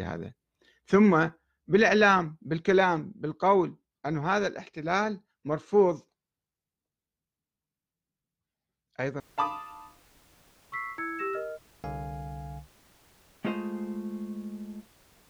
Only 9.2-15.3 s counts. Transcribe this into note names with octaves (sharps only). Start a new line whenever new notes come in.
F5 A5 B5 D6 D#6
C#6 E6 B6 C7
E4 E6 G#6 C#7
G4 E6 A#6 E7
A#4 D#5 F6
C2 D3 F5 G#5
G#3 A3 F4 C5 D#5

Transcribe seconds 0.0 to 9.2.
هذا. ثم بالإعلام بالكلام بالقول أن هذا الاحتلال مرفوض أيضا